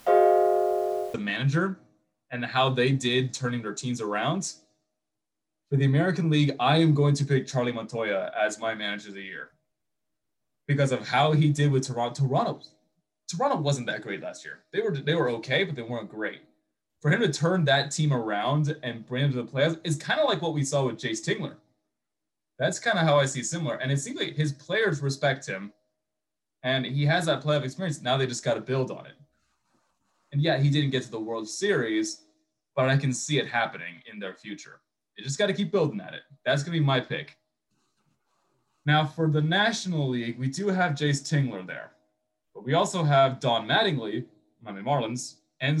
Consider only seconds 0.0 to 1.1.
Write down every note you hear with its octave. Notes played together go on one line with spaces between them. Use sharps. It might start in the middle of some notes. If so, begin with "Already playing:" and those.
F#4 G#4 C5 D#5 F5